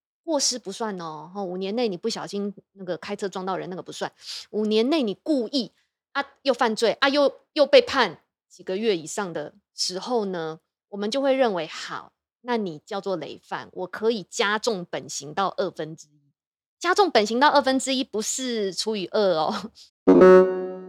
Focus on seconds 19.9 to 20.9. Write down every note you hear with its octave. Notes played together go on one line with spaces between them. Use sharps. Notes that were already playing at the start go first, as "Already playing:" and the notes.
F#2
F2
F#3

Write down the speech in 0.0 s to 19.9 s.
过失不算哦，哈，五年内你不小心那个开车撞到人，那个不算。五年内你故意啊又犯罪啊又又被判几个月以上的时候呢，我们就会认为好，那你叫做累犯，我可以加重本刑到二分之一。加重本刑到二分之一不是除以二哦，